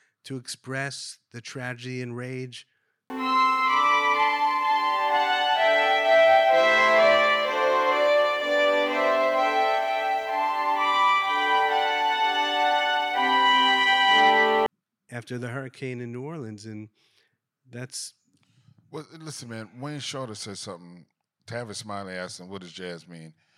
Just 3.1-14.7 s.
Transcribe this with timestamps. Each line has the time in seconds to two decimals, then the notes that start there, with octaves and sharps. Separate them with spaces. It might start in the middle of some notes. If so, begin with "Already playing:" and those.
Already playing: C4 F#4 A4
3.21 C6 E6
3.68 D4 A4 B5 D6
4.16 A5 C6
4.63 D4 G4 A5 C6
5.11 F#5 A5
5.58 A4 E5 G5
5.63 D4
6.05 E5 G5
6.52 A3 E4 G4 C5 E5
7.00 D5
7.47 D4 F#4 A4 C5
7.95 D5
8.42 B3 D4 G4 D5
8.89 C5 E5
9.36 D4 A4 E5 G5
9.84 E5 G5
10.31 D4 G4 A5 C6
10.78 B5 D6
11.26 D4 F#4 A4 G5 B5
11.73 F#5 A5
12.21 D4 G4
13.15 C4 G4 G5 B5
14.10 A3 D4 G4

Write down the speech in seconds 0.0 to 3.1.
to express the tragedy and rage